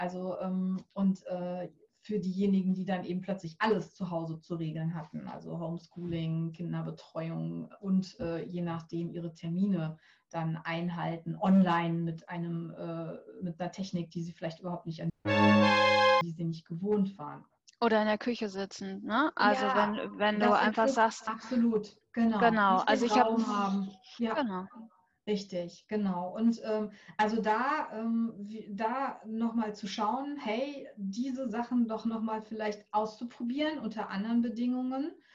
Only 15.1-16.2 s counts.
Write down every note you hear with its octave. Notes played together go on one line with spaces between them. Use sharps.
G#2 C#5 A5
C5 G#5 C6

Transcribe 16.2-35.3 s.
die sie nicht gewohnt waren. Oder in der Küche sitzen, ne? Also ja, wenn, wenn du einfach sagst. Absolut, genau. Genau, also ich habe. Ja. Genau. Richtig, genau. Und ähm, also da, ähm, da nochmal zu schauen, hey, diese Sachen doch nochmal vielleicht auszuprobieren unter anderen Bedingungen,